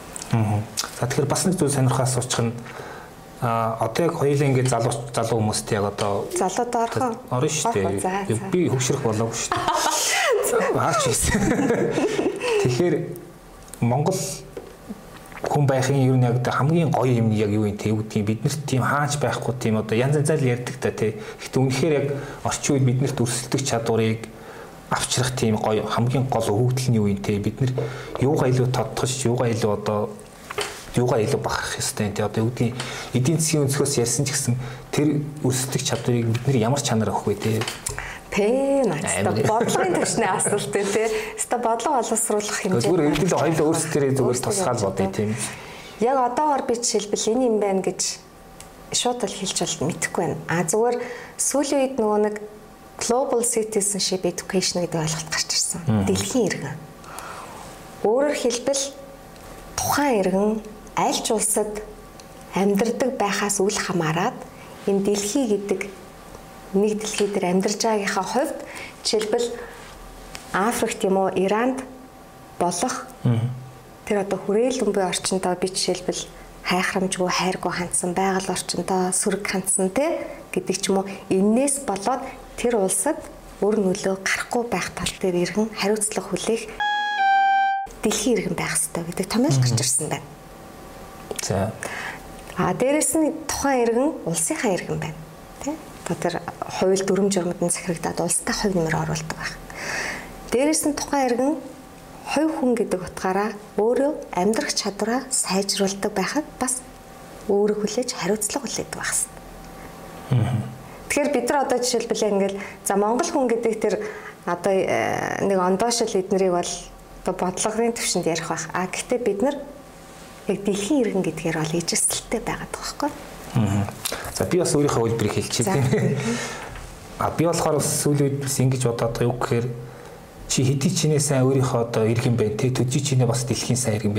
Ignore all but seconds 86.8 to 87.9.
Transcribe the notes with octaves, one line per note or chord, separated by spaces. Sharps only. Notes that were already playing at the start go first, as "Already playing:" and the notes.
Already playing: G#5
G5